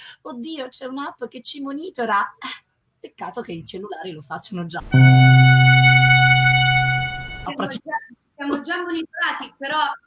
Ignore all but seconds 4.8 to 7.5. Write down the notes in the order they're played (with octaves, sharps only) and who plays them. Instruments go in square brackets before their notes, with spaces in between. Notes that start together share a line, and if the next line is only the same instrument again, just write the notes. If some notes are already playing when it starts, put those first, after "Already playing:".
[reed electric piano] C3 [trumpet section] F#5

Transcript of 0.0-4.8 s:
oddio, c'è un'app che ci monitora. Peccato che i cellulari lo facciano già.